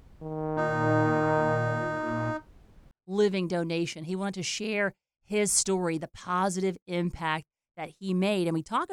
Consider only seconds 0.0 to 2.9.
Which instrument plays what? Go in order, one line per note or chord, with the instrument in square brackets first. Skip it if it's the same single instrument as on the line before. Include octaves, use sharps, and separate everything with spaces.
[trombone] D#3
[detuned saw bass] A#2 [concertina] D#4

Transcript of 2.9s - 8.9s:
living donation. He wanted to share his story, the positive impact that he made. And we talk